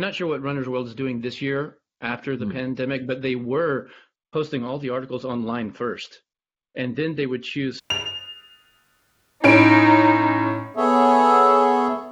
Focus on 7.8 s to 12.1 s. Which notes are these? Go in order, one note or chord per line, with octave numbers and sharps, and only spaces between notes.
F7
A2 C#4 D#4 D7
B3 G#4 A4 C#5 E5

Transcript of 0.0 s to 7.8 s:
not sure what Runner's World is doing this year after the pandemic, but they were posting all the articles online first. And then they would choose